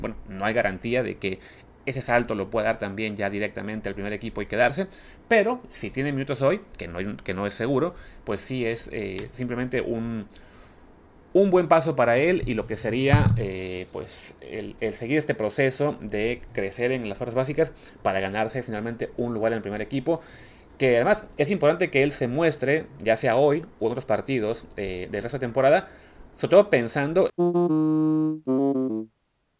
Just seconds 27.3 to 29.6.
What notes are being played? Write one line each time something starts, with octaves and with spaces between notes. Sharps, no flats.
F3
F3
D#3
C3
C#3
C3
A2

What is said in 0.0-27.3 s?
bueno, no hay garantía de que ese salto lo puede dar también ya directamente al primer equipo y quedarse. Pero si tiene minutos hoy, que no, que no es seguro, pues sí es eh, simplemente un, un buen paso para él y lo que sería eh, pues el, seguir este proceso de crecer en las fuerzas básicas para ganarse finalmente un lugar en el primer equipo. Que además es importante que él se muestre, ya sea hoy u otros partidos eh, del resto de temporada, sobre todo pensando